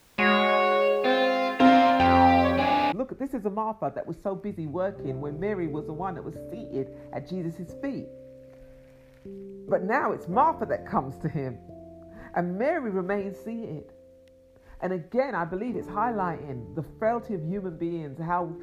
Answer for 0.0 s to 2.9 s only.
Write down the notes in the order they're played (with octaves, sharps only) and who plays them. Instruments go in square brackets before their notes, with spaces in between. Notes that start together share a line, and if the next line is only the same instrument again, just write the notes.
[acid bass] G#3 [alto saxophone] F#4 [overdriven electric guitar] C#5
[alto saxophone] C4 [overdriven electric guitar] F4
[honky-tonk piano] C4 [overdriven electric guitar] D5 A#5 [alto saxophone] F5
[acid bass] F2 [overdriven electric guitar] G4 [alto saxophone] G5
[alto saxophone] C#5
[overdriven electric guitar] E3 D4 [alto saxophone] G#5